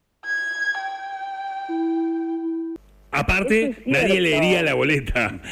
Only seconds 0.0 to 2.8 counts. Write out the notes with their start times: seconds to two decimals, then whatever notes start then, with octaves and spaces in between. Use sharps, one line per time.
0.25 G#6
0.79 G5
1.68 E4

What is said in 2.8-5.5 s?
Aparte, es nadie leería la boleta.